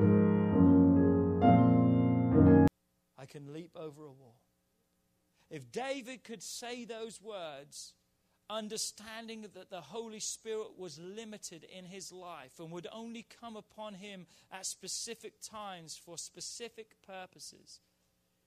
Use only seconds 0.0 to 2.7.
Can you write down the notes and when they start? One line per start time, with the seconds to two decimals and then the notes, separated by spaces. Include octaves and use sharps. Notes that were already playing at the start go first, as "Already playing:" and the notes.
Already playing: G#2 F3 G#3 A#4
0.51 F#2 F3 A#3 C#4
0.96 G#4
1.41 A#2 F3 C4 F5
2.31 F#2 D#3 A#3
2.47 G#5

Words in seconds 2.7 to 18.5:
I can leap over a wall. If David could say those words, understanding that the Holy Spirit was limited in his life and would only come upon him at specific times for specific purposes.